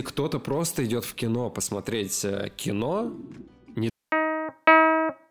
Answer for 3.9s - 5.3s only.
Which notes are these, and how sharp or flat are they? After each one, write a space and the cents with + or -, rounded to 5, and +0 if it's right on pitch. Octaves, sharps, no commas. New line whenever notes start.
D#4 +20
D#4 +45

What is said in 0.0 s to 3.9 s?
кто-то просто идет в кино посмотреть э, кино, не